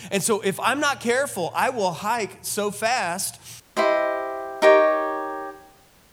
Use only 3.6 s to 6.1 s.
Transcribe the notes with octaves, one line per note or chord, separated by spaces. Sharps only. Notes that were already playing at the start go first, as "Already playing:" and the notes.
E4 G4 C5 D#5
D#4 G4 A#4 C#5